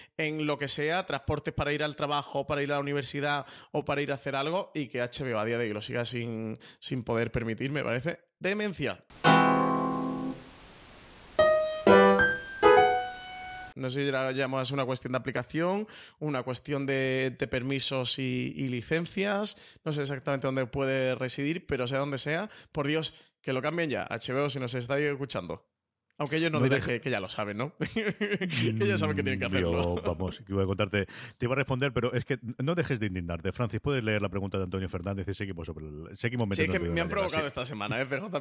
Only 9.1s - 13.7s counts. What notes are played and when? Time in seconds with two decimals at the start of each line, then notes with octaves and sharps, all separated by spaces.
9.24 C3 E3 G#3 C4 F4 F#4
11.39 D#5
11.87 G3 B4 D5
12.19 G6
12.63 G#4 A4 B4 D#6
12.77 F#5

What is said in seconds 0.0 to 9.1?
en lo que sea, transportes para ir al trabajo, para ir a la universidad o para ir a hacer algo y que HBO a día de hoy lo siga sin, sin poder permitir, me parece demencia.